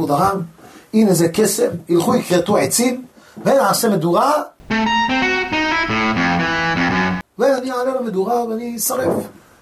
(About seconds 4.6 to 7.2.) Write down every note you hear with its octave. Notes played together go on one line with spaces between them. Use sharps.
A3
A#5
C4
F#4
D#4
E4
A2
F2
E3
F2
F#2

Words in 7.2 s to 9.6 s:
ואני אעלה למדורה ואני אשרף.